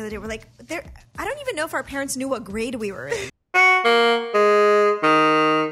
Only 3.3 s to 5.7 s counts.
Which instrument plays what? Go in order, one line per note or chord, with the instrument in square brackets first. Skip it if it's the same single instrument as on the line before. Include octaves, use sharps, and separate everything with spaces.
[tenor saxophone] F#4
A#3
G#3
D#3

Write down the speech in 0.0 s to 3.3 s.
other day. We're like, there. I don't even know if our parents knew what grade we were in.